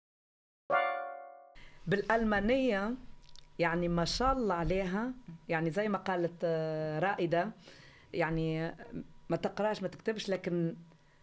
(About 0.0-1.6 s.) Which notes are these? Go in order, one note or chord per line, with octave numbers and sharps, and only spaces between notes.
C#5 D5 F5 F#5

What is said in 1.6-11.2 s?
بالألمانية يعني ما شاء الله عليها. يعني زي ما قالت آه، رائدة يعني ما تقراش ما تكتبش لكن